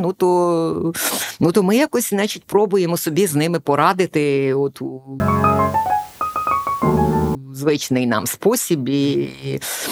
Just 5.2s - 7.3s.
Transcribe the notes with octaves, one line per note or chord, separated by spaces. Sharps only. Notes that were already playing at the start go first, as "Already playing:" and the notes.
Already playing: F#2 C#3 G#3
C#6
D#6
C6
A5
F#5
G#5
D#6
D#6
D#6
C#6
C#6
E1 D#2 D#3 F#3 A3 C6
G#5
A5